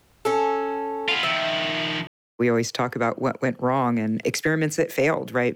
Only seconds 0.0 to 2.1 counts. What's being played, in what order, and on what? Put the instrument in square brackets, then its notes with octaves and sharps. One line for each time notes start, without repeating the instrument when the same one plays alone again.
[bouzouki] C#4 A4
[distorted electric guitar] B3 F4
[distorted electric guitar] D#3 F3 [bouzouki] E5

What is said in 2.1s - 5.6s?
we always talk about what went wrong and experiments that failed, right?